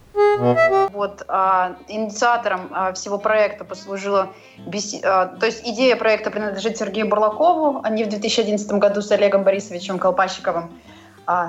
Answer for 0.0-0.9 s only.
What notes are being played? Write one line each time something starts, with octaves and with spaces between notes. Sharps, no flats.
G#4
B2
E5
G4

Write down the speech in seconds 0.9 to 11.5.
Вот а, инициатором а, всего проекта послужила бес... а, то есть идея проекта принадлежит Сергею Бурлакову. Они в 2011 году с Олегом Борисовичем Колпащиковым а,